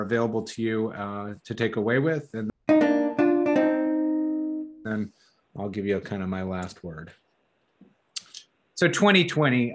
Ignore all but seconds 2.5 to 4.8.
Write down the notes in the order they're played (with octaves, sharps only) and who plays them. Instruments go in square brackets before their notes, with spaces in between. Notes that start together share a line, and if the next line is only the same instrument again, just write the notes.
[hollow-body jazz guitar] D#4
A#3 D4
D4 F4
D4
C4 D#4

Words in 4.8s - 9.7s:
then I'll give you a, kind of my last word. So 2020,